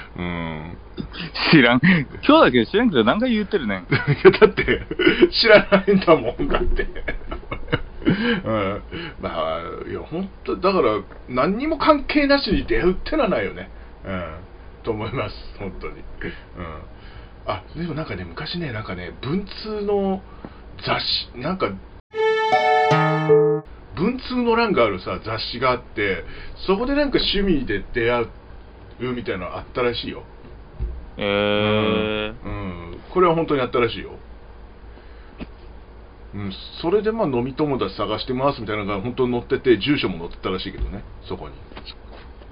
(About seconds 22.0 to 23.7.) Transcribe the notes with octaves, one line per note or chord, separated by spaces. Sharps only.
A4
D#5 F#5
D#3
A4